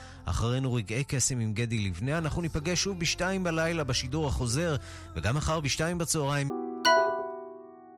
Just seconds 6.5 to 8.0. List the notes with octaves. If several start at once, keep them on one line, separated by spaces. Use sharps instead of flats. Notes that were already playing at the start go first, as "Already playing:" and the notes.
Already playing: B3 E4 F#4 G4
F#4 E5 B5 F#6
G4
G4
G4